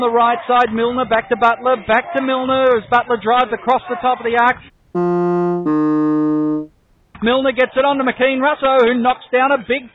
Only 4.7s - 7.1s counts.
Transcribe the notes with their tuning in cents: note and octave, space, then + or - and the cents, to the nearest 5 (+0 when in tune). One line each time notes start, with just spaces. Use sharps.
F3 +10
D#3 -35